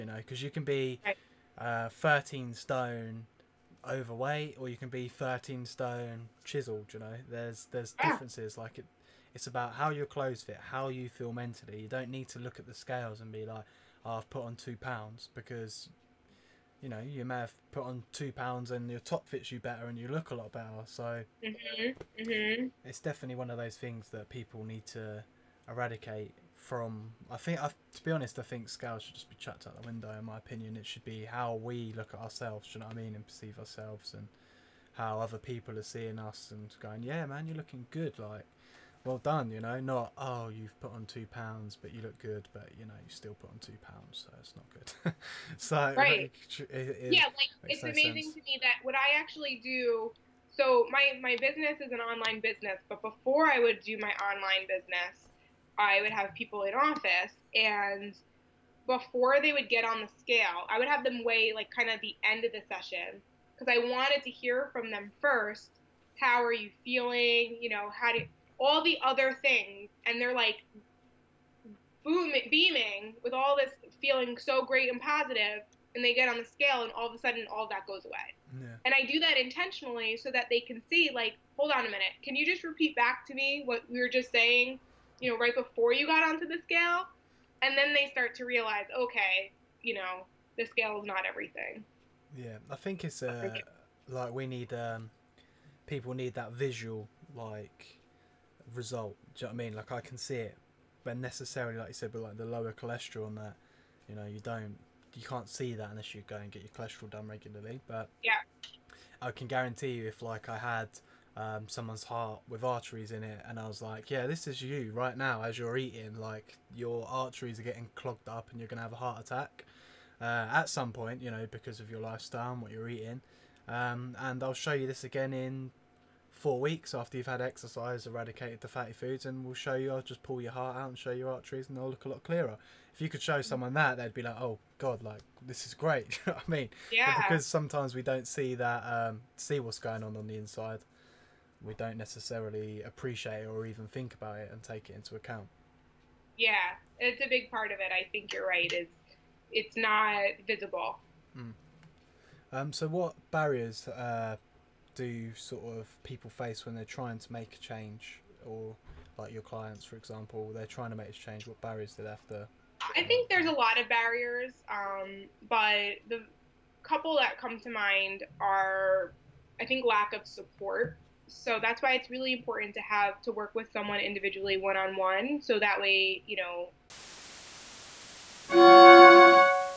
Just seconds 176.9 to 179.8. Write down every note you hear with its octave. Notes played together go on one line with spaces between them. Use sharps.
F4 C#5 F#5